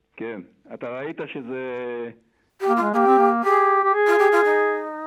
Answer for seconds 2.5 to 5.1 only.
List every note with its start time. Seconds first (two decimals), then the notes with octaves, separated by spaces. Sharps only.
2.60 G4
2.68 A#3
2.77 G#3 F4
2.93 A#3 G4 G#4
3.07 C4
3.18 A#3
3.43 G4 G#4
3.84 G4
3.94 G#4
4.07 F4
4.19 G4
4.32 F4
4.45 D#4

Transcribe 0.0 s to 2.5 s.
כן. אתה ראית שזה...